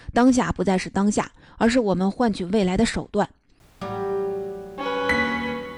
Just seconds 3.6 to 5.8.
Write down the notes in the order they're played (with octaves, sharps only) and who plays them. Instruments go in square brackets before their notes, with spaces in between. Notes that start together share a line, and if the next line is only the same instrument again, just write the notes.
[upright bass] A1 [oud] F#3 G3 G4
[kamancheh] C#4 B4
[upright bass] D#2 [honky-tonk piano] B6